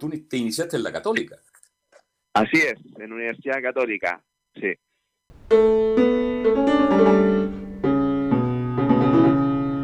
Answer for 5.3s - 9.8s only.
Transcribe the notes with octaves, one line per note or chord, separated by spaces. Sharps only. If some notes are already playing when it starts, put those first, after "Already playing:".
A3
B3
A3
C#4
D4
C#4
G3
A3
G3
C#3
B2
C#3
B2
C#3
E3
C#3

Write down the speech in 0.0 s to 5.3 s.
tú te iniciaste en la Católica. Así es, en Universidad Católica, sí.